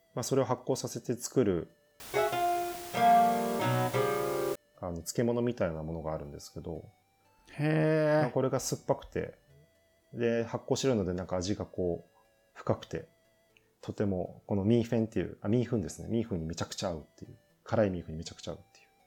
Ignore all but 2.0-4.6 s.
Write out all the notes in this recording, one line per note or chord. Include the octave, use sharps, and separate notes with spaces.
F#4 G#4 D#5 E5
F4
F3 G3 A3 A#3
B2 F#3 D#4
C#3 F3 G3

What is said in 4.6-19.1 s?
あの、漬物みたいなものがあるんですけど、まあへえ。これが酸っぱくて、で、発酵してるのでなんか味がこう、深くて、とても、このミーフェンっていう、あ、ミーフンですね。ミーフンにめちゃくちゃ合うっていう。辛いミーフンにめちゃくちゃ合うっていう。